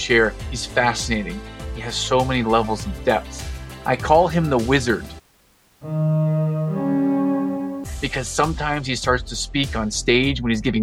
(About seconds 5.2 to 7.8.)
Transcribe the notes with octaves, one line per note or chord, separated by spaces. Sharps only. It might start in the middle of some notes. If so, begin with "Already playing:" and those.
D#3
G3 C#4